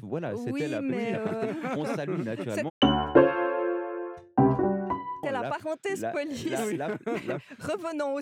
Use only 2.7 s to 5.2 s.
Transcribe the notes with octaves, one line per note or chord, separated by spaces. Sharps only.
D2 C#5 F#7
F4 A4 C5 C#5
C#2 C3 G4
G3 F#4
B5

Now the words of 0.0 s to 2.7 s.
voilà, c'était Oui, la euh, On salue naturellement.